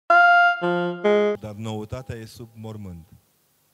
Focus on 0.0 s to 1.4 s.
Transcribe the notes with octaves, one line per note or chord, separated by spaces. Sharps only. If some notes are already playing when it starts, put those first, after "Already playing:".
F5
F3
G#3